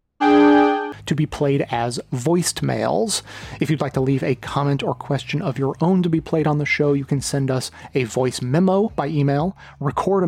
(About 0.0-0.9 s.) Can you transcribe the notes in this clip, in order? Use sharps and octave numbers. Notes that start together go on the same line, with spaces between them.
D4 G#4 G5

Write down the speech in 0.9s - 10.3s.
to be played as voiced mails. If you'd like to leave a comment or question of your own to be played on the show, you can send us a voice memo hello by email, record a